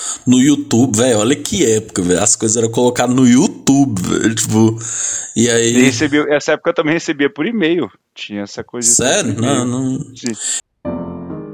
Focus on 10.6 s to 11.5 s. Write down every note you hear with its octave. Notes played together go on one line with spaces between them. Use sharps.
F1 E2 C3 F3 A3 D5
D#3 G#3